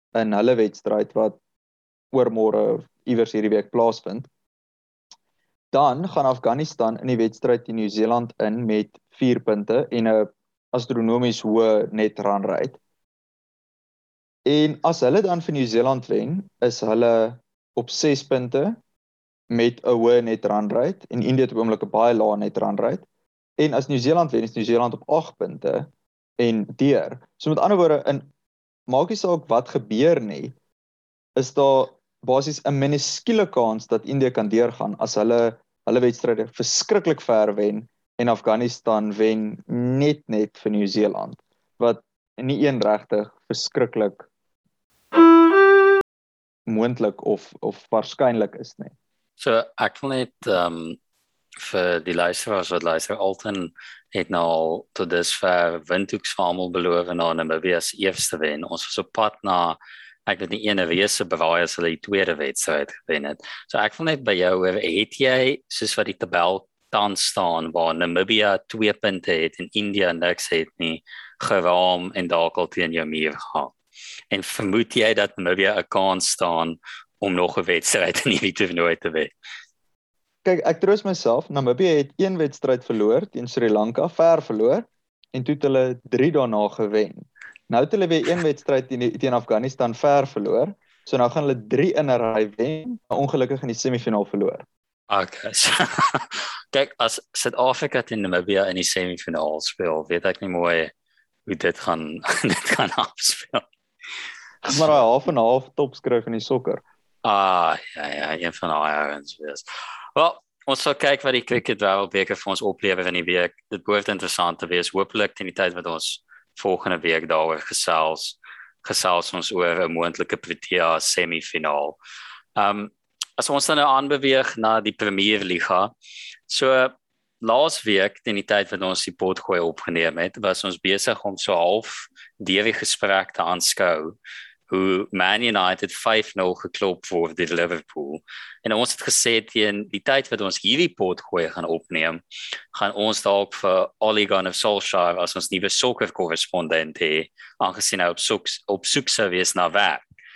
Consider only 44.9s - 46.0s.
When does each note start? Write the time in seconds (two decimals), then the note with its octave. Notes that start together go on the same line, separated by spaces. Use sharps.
45.14 E4
45.53 G4